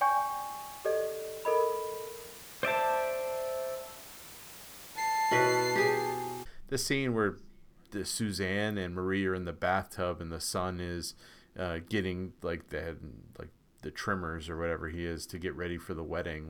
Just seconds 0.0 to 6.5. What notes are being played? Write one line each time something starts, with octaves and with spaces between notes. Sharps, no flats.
D5 G5 G#5 C#6 G6
G4 A4 D5 D#5
A4 A#4 D#5 B5
C5 D5 E5 A5
A5 C7
B2 E4 B4
G4 G#4